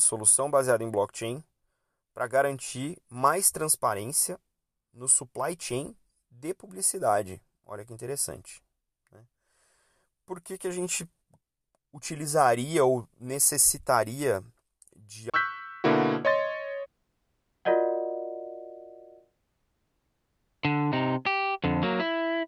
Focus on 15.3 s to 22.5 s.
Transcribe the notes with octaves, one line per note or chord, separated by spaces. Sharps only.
C#6 E6 F#6 G6 B6
B2 D3 A#3 E4 F#4
C#5 D#5 C6 A6
F4 F#4 A#4 D5 D#5 F#5
D3
C3 D#4
G4
F2 D3
F#3 A#3
E4